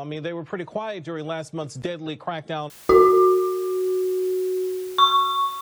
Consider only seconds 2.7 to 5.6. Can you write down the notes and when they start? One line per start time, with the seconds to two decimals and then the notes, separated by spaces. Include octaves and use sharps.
2.89 F#4
4.98 C#6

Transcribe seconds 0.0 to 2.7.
I mean, they were pretty quiet during last month's deadly crackdown